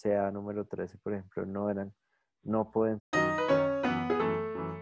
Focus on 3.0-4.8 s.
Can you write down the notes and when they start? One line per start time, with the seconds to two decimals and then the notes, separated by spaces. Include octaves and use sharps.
3.13 F#2 D#3 F#3 D#4 D#5
3.38 B4
3.48 F#2 D#3 F#3 C#4 C#5
3.83 F#2 E3 B3 B4
4.10 G#4
4.19 F#2 E3 A3 A4
4.55 F#2 E3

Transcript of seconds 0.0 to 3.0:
sea número 13, por ejemplo, no eran, no pueden